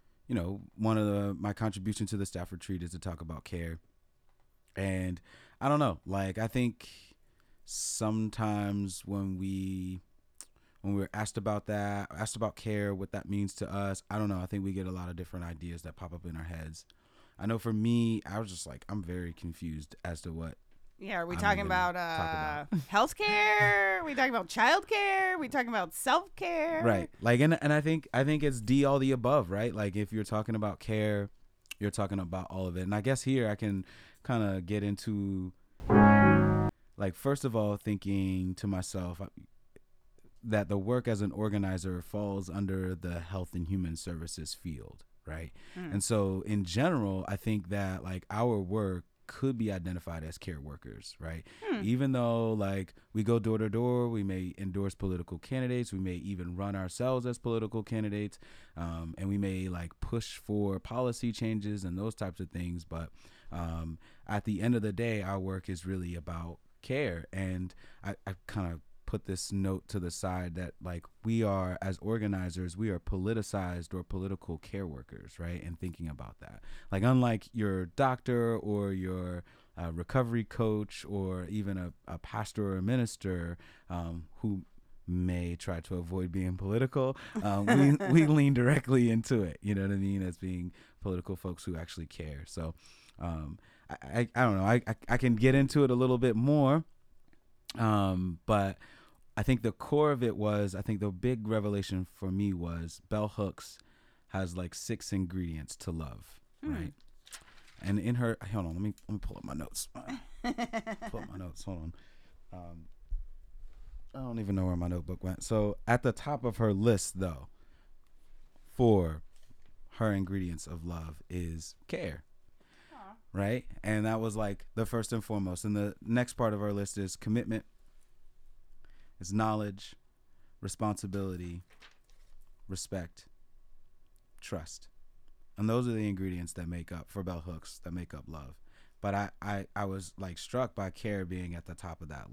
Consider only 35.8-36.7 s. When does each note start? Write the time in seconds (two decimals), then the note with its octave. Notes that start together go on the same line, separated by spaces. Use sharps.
35.89 G#2 C#4
36.20 D#3 F#3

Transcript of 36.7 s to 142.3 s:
like first of all thinking to myself uh, that the work as an organizer falls under the health and human services field right and so in general i think that like our work could be identified as care workers right? Even though like we go door to door we may endorse political candidates we may even run ourselves as political candidates um, and we may like push for policy changes and those types of things but um, at the end of the day our work is really about care and i, I kind of put this note to the side that like we are as organizers we are politicized or political care workers right and thinking about that like unlike your doctor or your uh, recovery coach or even a, a pastor or a minister um, who may try to avoid being political, um, we we lean directly into it. You know what I mean? As being political folks who actually care. So, um, I, I I don't know. I, I I can get into it a little bit more, um, but I think the core of it was I think the big revelation for me was Bell Hooks has like six ingredients to love, right? And in her, hold on, let me let me pull up my notes. pull up my notes. Hold on. Um, I don't even know where my notebook went. So at the top of her list, though, for her ingredients of love is care, right? And that was like the first and foremost. And the next part of our list is commitment, is knowledge, responsibility, respect, trust. And those are the ingredients that make up for bell hooks that make up love. But I, I, I was like struck by care being at the top of that